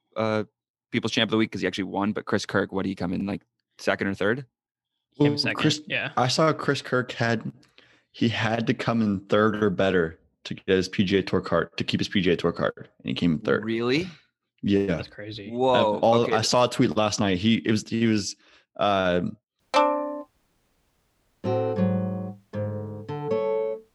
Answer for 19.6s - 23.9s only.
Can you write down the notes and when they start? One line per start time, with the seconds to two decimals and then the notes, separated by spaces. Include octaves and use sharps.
19.74 C4 D4
21.44 A2 C4 F#4
21.76 G#2 F#3
22.53 D2 G#2
23.09 D3
23.31 A3 C#5